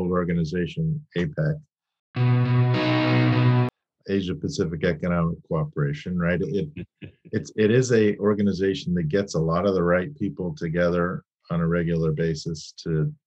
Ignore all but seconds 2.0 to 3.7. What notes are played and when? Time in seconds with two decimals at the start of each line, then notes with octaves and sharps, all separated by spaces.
2.16 B2
2.45 B2
2.74 F#3 D#4
3.03 B2
3.32 B2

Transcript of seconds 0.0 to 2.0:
old organization, APEC,